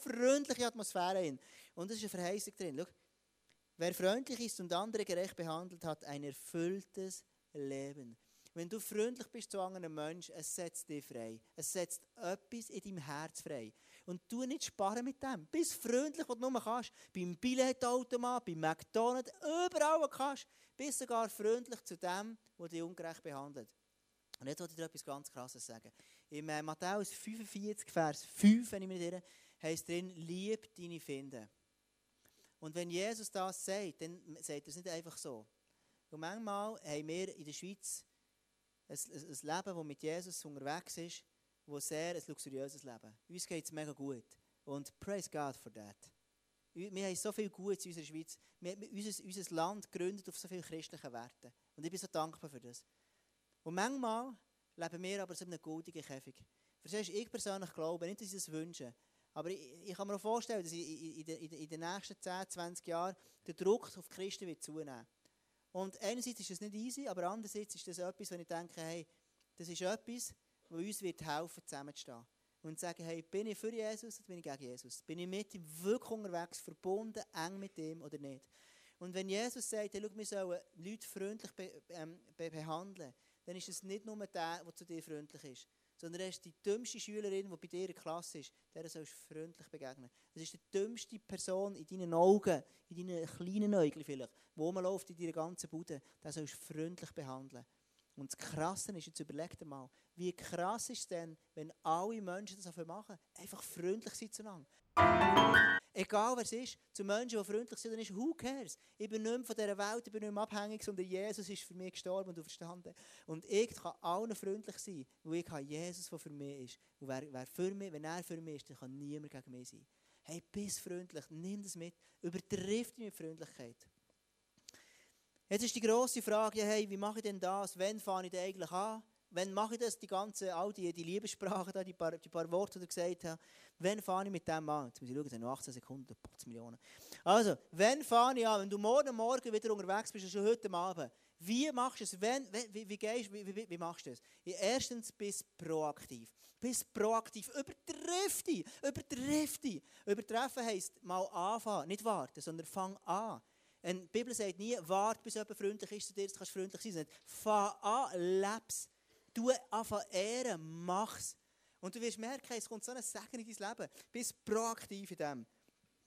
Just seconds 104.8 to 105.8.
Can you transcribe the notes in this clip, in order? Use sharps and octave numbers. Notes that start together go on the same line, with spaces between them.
E2 G#2 E4 F4 B5 D6
G3 F#4 A5
A#2 C#3 A3 B5 G7
F#6 G6 A6 A#6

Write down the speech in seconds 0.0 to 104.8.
freundliche Atmosphäre drin. Und es ist eine Verheißung drin. Schau, wer freundlich ist und andere gerecht behandelt, hat ein erfülltes Leben. Wenn du freundlich bist zu anderen Menschen, es setzt dich frei. Es setzt etwas in deinem Herz frei. Und du nicht sparen mit dem. Bist freundlich, was du nur kannst. Beim Billetautomat, beim McDonald's, überall, wo du kannst. Bist sogar freundlich zu dem, der dich ungerecht behandelt. Und jetzt wollte ich dir etwas ganz Krasses sagen. Im äh, Matthäus 45, Vers 5, wenn ich mir irre, heißt drin, lieb deine Finde. Und wenn Jesus das sagt, dann sagt er es nicht einfach so. Und manchmal haben wir in der Schweiz ein, ein, Leben, das mit Jesus unterwegs ist, wo sehr ein luxuriöses Leben. Uns geht es mega gut. Und praise God for that. Wir haben so viel Gutes in unserer Schweiz. Wir, unser, unser Land gründet auf so vielen christlichen Werten. Und ich bin so dankbar für das. Und manchmal leben wir aber so in einem goldigen Käfig. Verstehst du, ich persönlich glaube, nicht, dass ich das wünsche, aber ich, ich kann mir auch vorstellen, dass in, in, in, in den nächsten 10, 20 Jahren der Druck auf Christen wird zunehmen. Und einerseits ist das nicht easy, aber andererseits ist das etwas, wo ich denke, hey, das ist etwas, wo uns wird helfen, zusammenzustehen. Und zu sagen, hey, bin ich für Jesus oder bin ich gegen Jesus? Bin ich mit ihm wirklich unterwegs, verbunden, eng mit ihm oder nicht? Und wenn Jesus sagt, hey, schau, wir sollen Leute freundlich be, ähm, be behandeln, dann ist es nicht nur der, der zu dir freundlich ist, sondern er ist die dümmste Schülerin, die bei dir in der Klasse ist, der sollst du freundlich begegnen. Das ist die dümmste Person in deinen Augen, in deinen kleinen Äuglein vielleicht, wo rumläuft in deiner ganzen Bude, den sollst du freundlich behandeln. Und das Krasse ist, jetzt überleg dir mal, wie krass ist es denn, wenn alle Menschen das dafür machen? Einfach freundlich sein zueinander.